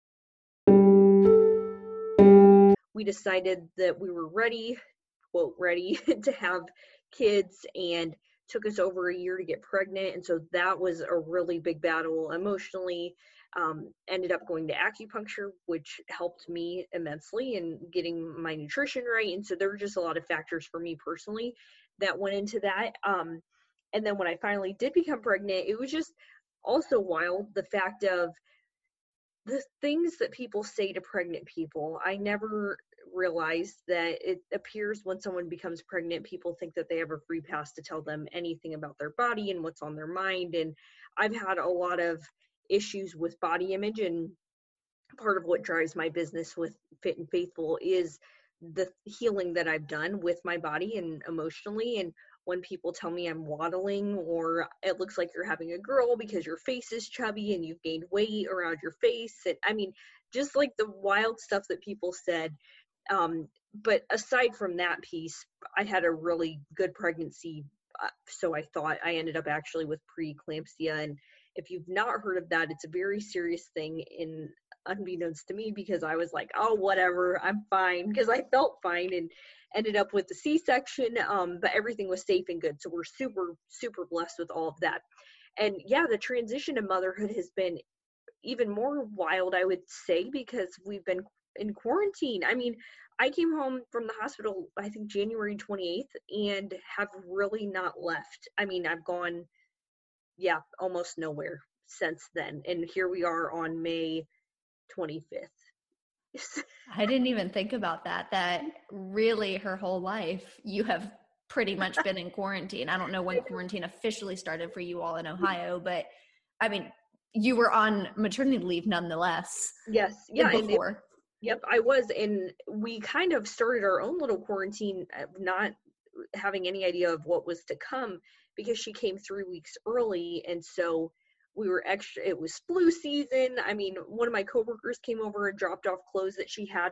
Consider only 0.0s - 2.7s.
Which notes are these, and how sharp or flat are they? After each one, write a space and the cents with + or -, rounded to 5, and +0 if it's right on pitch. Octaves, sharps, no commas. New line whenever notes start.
G3 +5
A4 +5
G3 +20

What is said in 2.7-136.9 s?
we decided that we were ready, quote, ready to have kids and took us over a year to get pregnant. And so that was a really big battle emotionally. Um, ended up going to acupuncture, which helped me immensely in getting my nutrition right. And so there were just a lot of factors for me personally that went into that. Um, and then when I finally did become pregnant, it was just also wild the fact of the things that people say to pregnant people, I never realized that it appears when someone becomes pregnant, people think that they have a free pass to tell them anything about their body and what's on their mind. And I've had a lot of issues with body image, and part of what drives my business with Fit and Faithful is the healing that I've done with my body and emotionally. And when people tell me I'm waddling or it looks like you're having a girl because your face is chubby and you've gained weight around your face. And I mean, just like the wild stuff that people said. Um, but aside from that piece, I had a really good pregnancy. Uh, so I thought I ended up actually with preeclampsia. And if you've not heard of that, it's a very serious thing in unbeknownst to me because I was like, oh, whatever, I'm fine because I felt fine and ended up with the C-section. Um, but everything was safe and good, so we're super super blessed with all of that. And yeah, the transition to motherhood has been even more wild, I would say, because we've been in quarantine. I mean, I came home from the hospital, I think January 28th, and have really not left. I mean, I've gone, yeah, almost nowhere since then. And here we are on May 25th. I didn't even think about that. That really her whole life you have pretty much been in quarantine. I don't know when quarantine officially started for you all in Ohio, but I mean, you were on maternity leave nonetheless. Yes. Yeah. Before. Yep, I was, and we kind of started our own little quarantine, uh, not having any idea of what was to come because she came three weeks early, and so we were extra. It was flu season. I mean, one of my coworkers came over and dropped off clothes that she had,